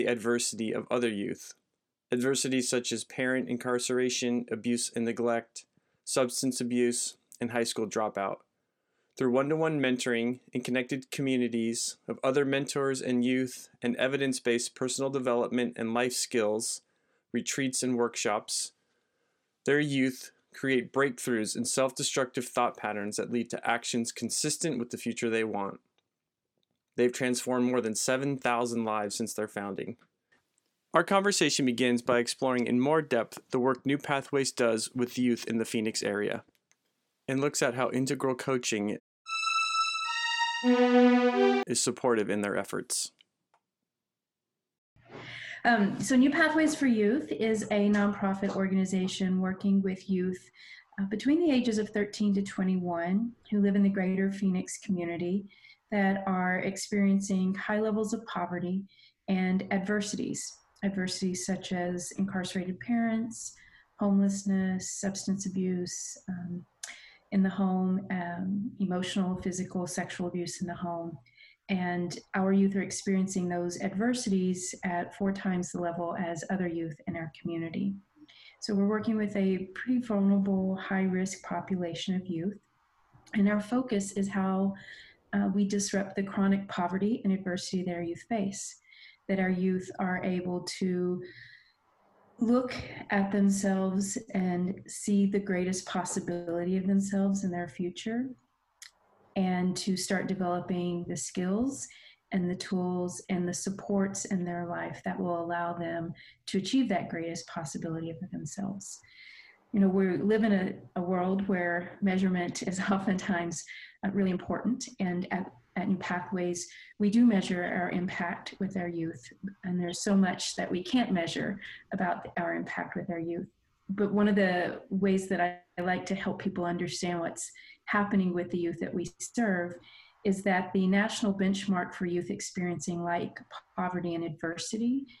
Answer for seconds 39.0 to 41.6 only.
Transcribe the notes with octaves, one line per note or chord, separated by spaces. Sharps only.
E6
A#5
B3
G4